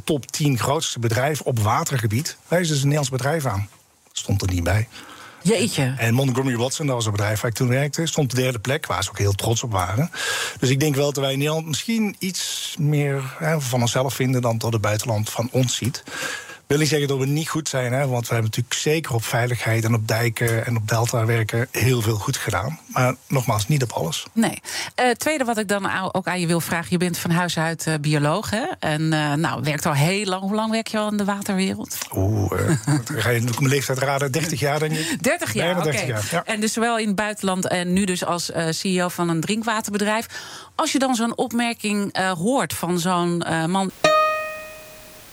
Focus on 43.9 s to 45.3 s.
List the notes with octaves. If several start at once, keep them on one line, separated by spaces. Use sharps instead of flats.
D#5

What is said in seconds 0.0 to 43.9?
top 10 grootste bedrijven op watergebied. Wijs dus een Nederlands bedrijf aan. Stond er niet bij. Jeetje. En Montgomery Watson, dat was een bedrijf waar ik toen werkte, stond de derde plek, waar ze ook heel trots op waren. Dus ik denk wel dat wij in Nederland misschien iets meer hè, van onszelf vinden dan dat het buitenland van ons ziet wil niet zeggen dat we niet goed zijn, hè, want we hebben natuurlijk zeker op veiligheid en op dijken en op delta werken heel veel goed gedaan. Maar nogmaals, niet op alles. Nee. Uh, tweede wat ik dan ook aan je wil vragen: je bent van huis uit uh, bioloog, hè? En uh, nou, werkt al heel lang. Hoe lang werk je al in de waterwereld? Oeh, ga je mijn leeftijd raden? 30 jaar, denk ik. 30 jaar, oké. Okay. Ja. En dus zowel in het buitenland en nu dus als CEO van een drinkwaterbedrijf. Als je dan zo'n opmerking hoort van zo'n man